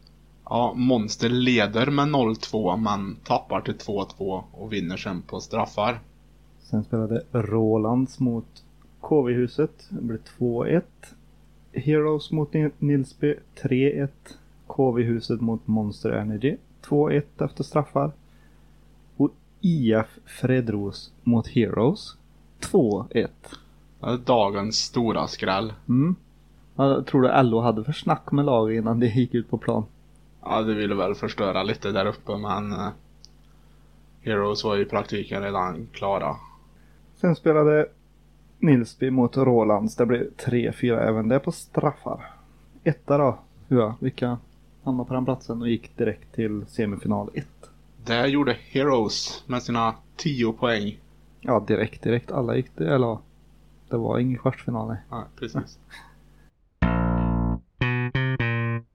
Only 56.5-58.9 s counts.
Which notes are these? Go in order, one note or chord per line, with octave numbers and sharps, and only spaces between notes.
A#1
B2
C3
A#2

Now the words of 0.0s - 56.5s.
Ja, Monster leder med 0-2 men tappar till 2-2 och vinner sen på straffar. Sen spelade Rolands mot KV-huset. Det blev 2-1. Heroes mot Ni- Nilsby 3-1. KV-huset mot Monster Energy 2-1 efter straffar. IF Fredros mot Heroes 2-1. Det är dagens stora skräll. Mm. Jag tror du LO hade för snack med laget innan det gick ut på plan. Ja, det ville väl förstöra lite där uppe men eh, Heroes var i praktiken redan klara. Sen spelade Nilsby mot Rolands. Det blev 3-4 även det på straffar. Etta då. Ja, vilka hamnade på den platsen och gick direkt till semifinal 1. Där gjorde Heroes med sina 10 poäng. Ja, direkt, direkt. Alla gick det, eller det var ingen kvartsfinal nej. Ja, precis.